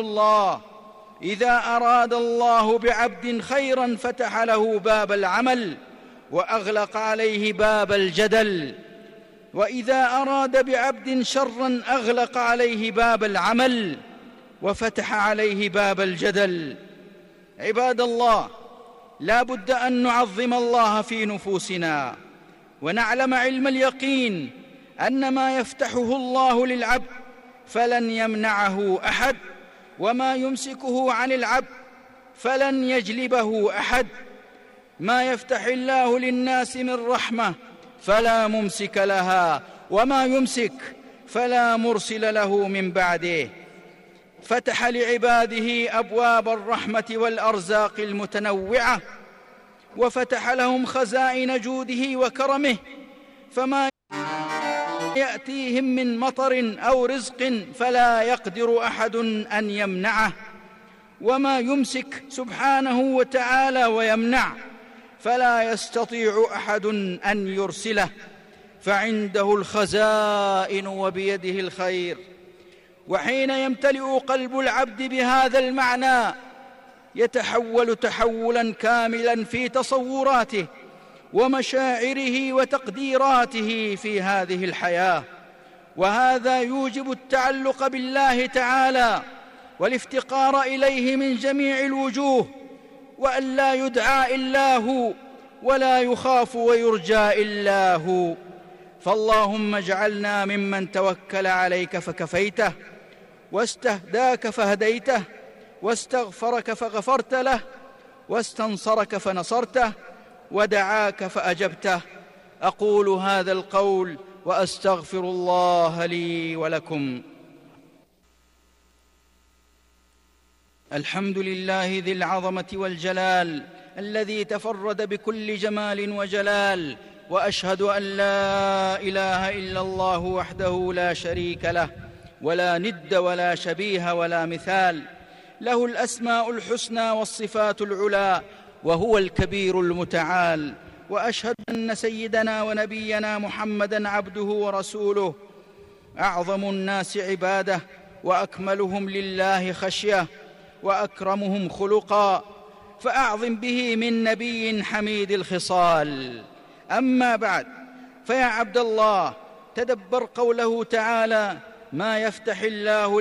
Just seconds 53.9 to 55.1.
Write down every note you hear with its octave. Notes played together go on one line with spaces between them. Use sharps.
D3 G3 A#5
D#3
A#3 D#4 G4
D4 F#5
E3
E3 B4